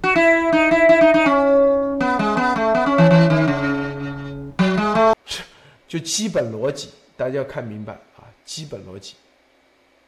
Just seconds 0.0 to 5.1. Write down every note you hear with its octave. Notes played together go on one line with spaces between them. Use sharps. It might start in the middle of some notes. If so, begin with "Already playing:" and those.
F#4
E4
D#4
E4
E4
D#4
D#4
C#4
B3
G#3
B3
A3
B3
C#4
E3
E3
D#3
C#3
F#3
G#3
A3